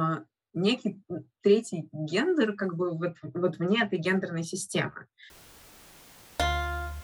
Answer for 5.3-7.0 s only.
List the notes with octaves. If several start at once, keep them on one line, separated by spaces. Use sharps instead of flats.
D2 F4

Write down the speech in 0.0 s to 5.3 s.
некий третий гендер как бы вот, вот вне этой гендерной системы,